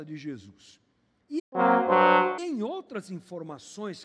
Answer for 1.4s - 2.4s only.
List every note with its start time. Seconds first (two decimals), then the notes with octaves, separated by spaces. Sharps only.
1.54 F#3 A#3 C4
1.87 G2 F#3 C5